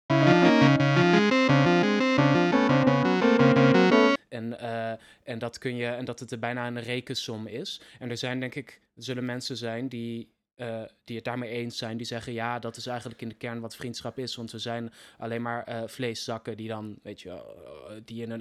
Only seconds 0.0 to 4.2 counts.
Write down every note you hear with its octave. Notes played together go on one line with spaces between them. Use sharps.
C#3 E4
D#4
F3 D4
A#3 C#4 D#4
C#3
C#3
F3
G#3
C4
C#3 C4 D4
F3
G#3
C4
C#3 C4 D4
F3
A3 B3 C#4
C#3 C4 D4
C4
C#3 B3 C#4
F#3
A3 A#3 C4
C#3 A#3 C4
C#3 A#3 C4
F#3
A3 B3 C#4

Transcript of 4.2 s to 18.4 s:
En, eh, en, dat kun je, en dat het er bijna een rekensom is. En er zijn, denk ik, er zullen mensen zijn die, eh, die het daarmee eens zijn. Die zeggen, ja, dat is eigenlijk in de kern wat vriendschap is. Want we zijn alleen maar eh, vleeszakken die dan, weet je, eh, die in hun